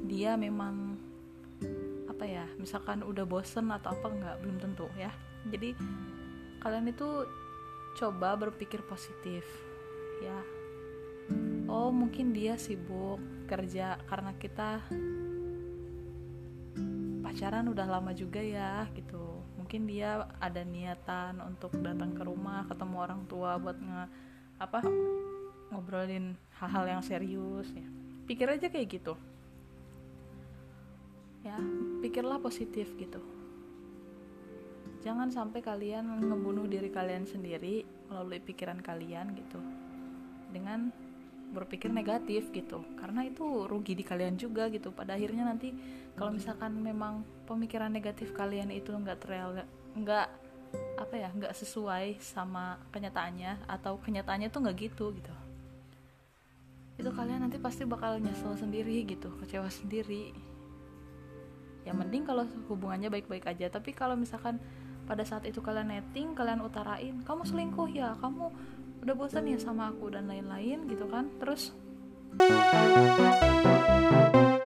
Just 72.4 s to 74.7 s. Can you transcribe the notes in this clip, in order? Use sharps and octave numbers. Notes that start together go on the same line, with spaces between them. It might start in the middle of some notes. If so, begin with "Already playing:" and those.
Already playing: F#4 F#5
A2
E3 A3
B2
F#3 B3
F#5
C2 E4 E5
C3 F#3 B3
C2
C3 D#3 A3
B2 C4 C5